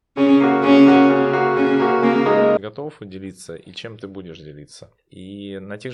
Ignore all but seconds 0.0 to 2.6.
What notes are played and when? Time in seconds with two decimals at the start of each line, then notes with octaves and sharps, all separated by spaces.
0.17 C#3 C#4
0.40 A#3 F#4
0.63 C#3 C#4
0.86 A#3 F#4
1.10 C#3
1.33 A#3 F#4
1.56 C#3 C#4
1.80 A#3 F#4
2.02 C#3 A#3
2.26 G#3 D#4 A#4